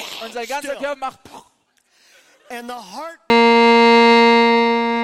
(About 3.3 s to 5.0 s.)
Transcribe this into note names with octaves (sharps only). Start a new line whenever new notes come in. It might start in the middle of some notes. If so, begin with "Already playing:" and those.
Already playing: A#3